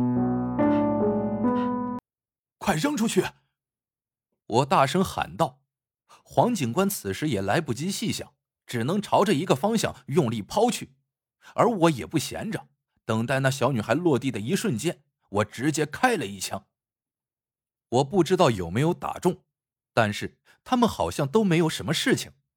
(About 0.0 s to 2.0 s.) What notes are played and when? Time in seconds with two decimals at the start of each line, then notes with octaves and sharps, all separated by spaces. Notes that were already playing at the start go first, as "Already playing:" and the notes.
Already playing: B2
0.16 B1
0.58 A2 D4
1.00 G#3
1.44 B3